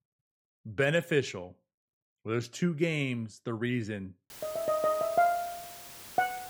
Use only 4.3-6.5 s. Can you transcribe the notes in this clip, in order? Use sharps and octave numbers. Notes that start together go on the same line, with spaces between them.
D#5
E5
D#5
D#5
E5
F5
F#5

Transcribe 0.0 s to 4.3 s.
beneficial? Were those two games the reason